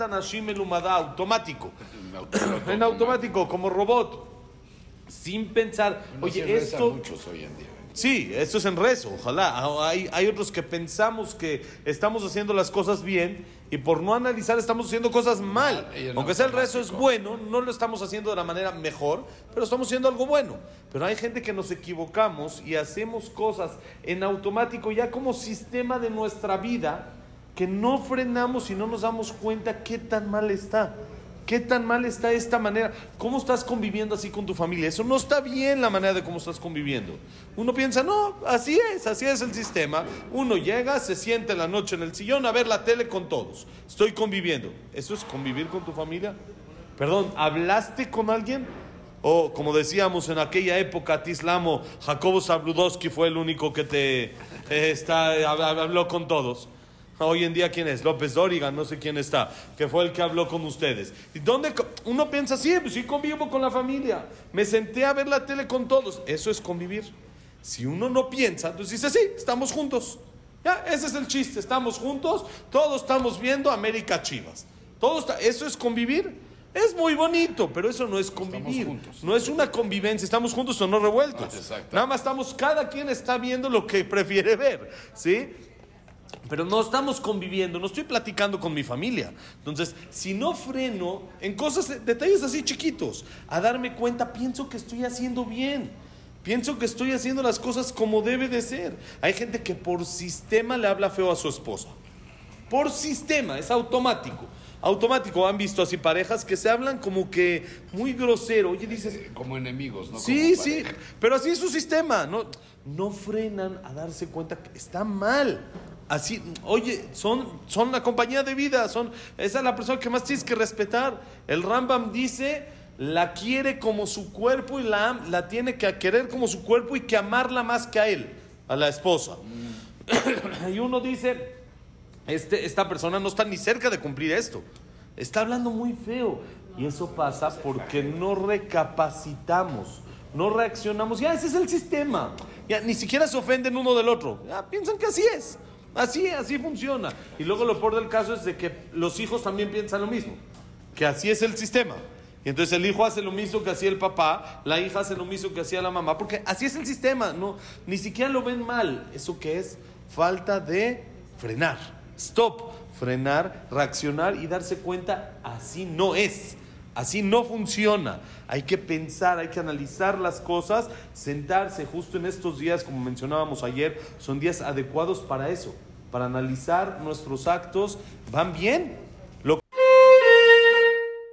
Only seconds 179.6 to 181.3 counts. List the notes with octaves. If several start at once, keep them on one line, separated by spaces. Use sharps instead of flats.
C5
A#4